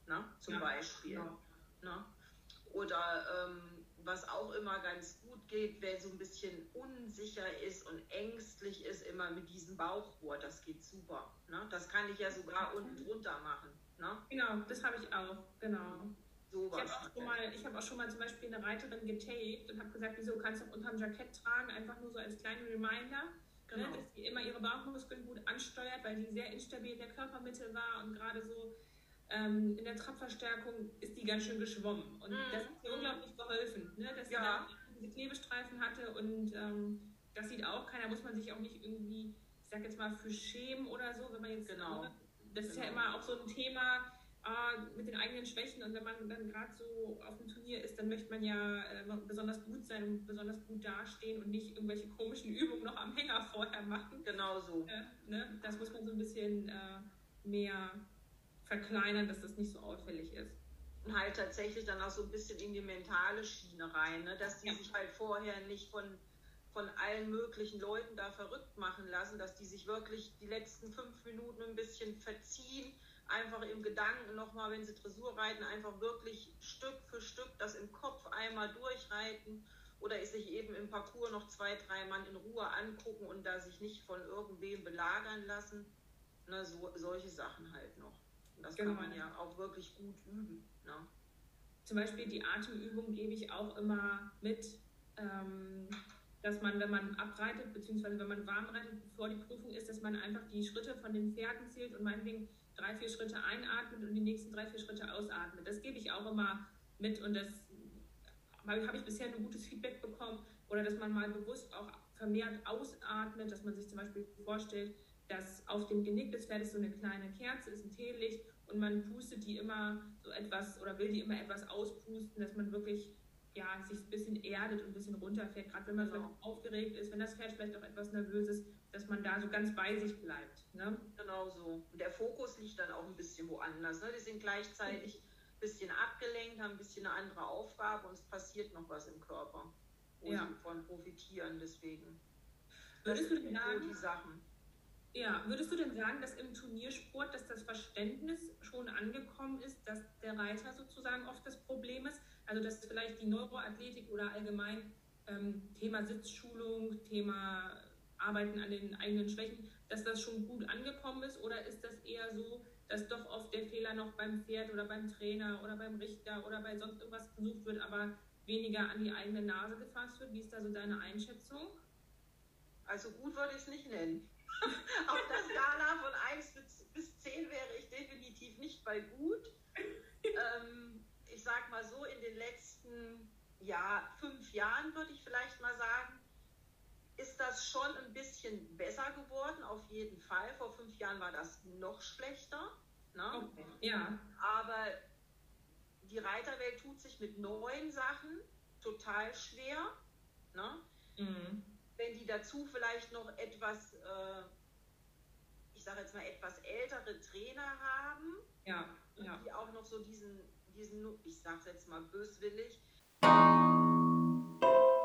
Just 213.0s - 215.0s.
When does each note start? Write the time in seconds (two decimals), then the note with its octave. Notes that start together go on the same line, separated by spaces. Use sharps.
213.23 E2 G#3 D#4 C#6
214.62 C5 E5 B5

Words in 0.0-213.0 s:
ne? zum ja, Beispiel. Ja. Ne? Oder ähm, was auch immer ganz gut geht, wer so ein bisschen unsicher ist und ängstlich ist, immer mit diesem Bauchbohr, das geht super. Ne? Das kann ich ja sogar unten drunter machen. Ne? Genau, das habe ich auch, genau. So ich habe auch, mal, hab auch schon mal zum Beispiel eine Reiterin getaped und habe gesagt, wieso kannst du auch unterm Jackett tragen, einfach nur so als kleinen Reminder, genau. ne, dass sie immer ihre Bauchmuskeln gut ansteuert, weil sie sehr instabil in der Körpermitte war und gerade so ähm, in der Trabverstärkung ist die ganz schön geschwommen. Und mhm. das hat ihr unglaublich geholfen, ne, dass ja. sie diese Klebestreifen hatte und ähm, das sieht auch keiner, muss man sich auch nicht irgendwie, ich sag jetzt mal, für schämen oder so, wenn man jetzt genau das ist ja immer auch so ein Thema äh, mit den eigenen Schwächen. Und wenn man dann gerade so auf dem Turnier ist, dann möchte man ja äh, besonders gut sein und besonders gut dastehen und nicht irgendwelche komischen Übungen noch am Hänger vorher machen. Genau so. Äh, ne? Das muss man so ein bisschen äh, mehr verkleinern, dass das nicht so auffällig ist. Und halt tatsächlich dann auch so ein bisschen in die mentale Schiene rein, ne? dass die ja. sich halt vorher nicht von von allen möglichen Leuten da verrückt machen lassen, dass die sich wirklich die letzten fünf Minuten ein bisschen verziehen, einfach im Gedanken nochmal, wenn sie Dressur reiten, einfach wirklich Stück für Stück das im Kopf einmal durchreiten oder sich eben im Parcours noch zwei, drei Mann in Ruhe angucken und da sich nicht von irgendwem belagern lassen. Ne, so, solche Sachen halt noch. Und das genau. kann man ja auch wirklich gut üben. Ne? Zum Beispiel die Atemübung gebe ich auch immer mit. Ähm, dass man, wenn man abreitet, beziehungsweise wenn man warm reitet, bevor die Prüfung ist, dass man einfach die Schritte von den Pferden zählt und meinetwegen drei, vier Schritte einatmet und die nächsten drei, vier Schritte ausatmet. Das gebe ich auch immer mit und das habe ich bisher ein gutes Feedback bekommen. Oder dass man mal bewusst auch vermehrt ausatmet, dass man sich zum Beispiel vorstellt, dass auf dem Genick des Pferdes so eine kleine Kerze ist, ein Teelicht und man pustet die immer so etwas oder will die immer etwas auspusten, dass man wirklich ja, sich ein bisschen erdet und ein bisschen runterfährt, gerade wenn man genau. aufgeregt ist, wenn das Pferd vielleicht auch etwas nervös ist, dass man da so ganz bei sich bleibt. Ne? Genau so. Und der Fokus liegt dann auch ein bisschen woanders. Ne? Die sind gleichzeitig ein bisschen abgelenkt, haben ein bisschen eine andere Aufgabe und es passiert noch was im Körper, wo ja. sie davon profitieren. Deswegen. Würdest du denn sagen, die Sachen. Ja, würdest du denn sagen, dass im Turniersport, dass das Verständnis schon angekommen ist, dass der Reiter sozusagen oft das Problem ist? Also dass vielleicht die Neuroathletik oder allgemein ähm, Thema Sitzschulung, Thema Arbeiten an den eigenen Schwächen, dass das schon gut angekommen ist oder ist das eher so, dass doch oft der Fehler noch beim Pferd oder beim Trainer oder beim Richter oder bei sonst irgendwas gesucht wird, aber weniger an die eigene Nase gefasst wird? Wie ist da so deine Einschätzung? Also gut würde ich es nicht nennen. Auf der Skala von 1 bis 10 wäre ich definitiv nicht bei gut. ähm, sag mal so, in den letzten ja, fünf Jahren, würde ich vielleicht mal sagen, ist das schon ein bisschen besser geworden, auf jeden Fall. Vor fünf Jahren war das noch schlechter. Ne? Okay. Ja. Aber die Reiterwelt tut sich mit neuen Sachen total schwer. Ne? Mhm. Wenn die dazu vielleicht noch etwas, äh, ich sage jetzt mal, etwas ältere Trainer haben, ja, ja. die auch noch so diesen diesen, ich sage jetzt mal böswillig,